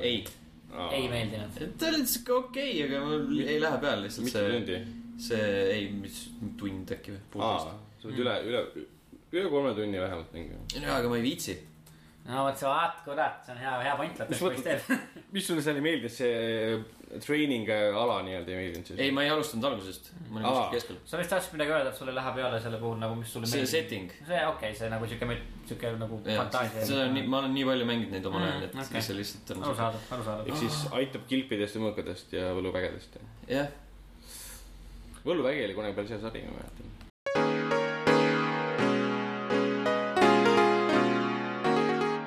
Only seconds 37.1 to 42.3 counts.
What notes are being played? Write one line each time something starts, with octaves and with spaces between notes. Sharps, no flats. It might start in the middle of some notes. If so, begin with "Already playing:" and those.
C#5
D#3 A#3 C#4 G#4 B4
A#4 C#5
D#3 A#3 C#4 G#4 B4
B2 G#3 C#4
B2 G#3 C#4 G#4 B4
B4 D#5
F#4
B2 G#3 C#4 F4 G#4
A#4
F4 G#4
D#4
B2 G#3 C#4 F4
D#3 A#3 C#4 F#4
G#4
F#4
G#4